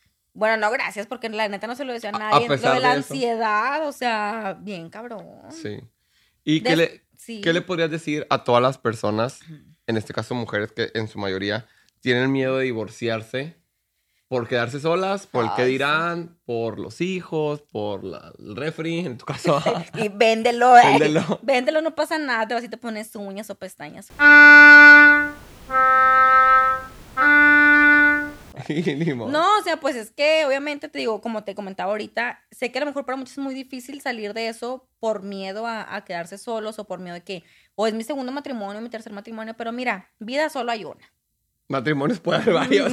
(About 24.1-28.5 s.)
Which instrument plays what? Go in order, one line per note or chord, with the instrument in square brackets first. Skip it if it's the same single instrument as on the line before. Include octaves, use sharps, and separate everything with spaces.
[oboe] D4
C4
C4
D4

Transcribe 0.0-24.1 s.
bueno, no gracias, porque la neta no se lo decía a A- a nadie. Lo pesar de la de ansiedad, o sea, bien cabrón. Sí. ¿Y qué le, sí. qué le podrías decir a todas las personas, en este caso mujeres que en su mayoría tienen miedo de divorciarse por quedarse solas, por el que Ay, sí. dirán, por los hijos, por la- el refri, en tu caso. Y véndelo, eh. Véndelo. Véndelo, no pasa nada, te vas y te pones uñas o pestañas.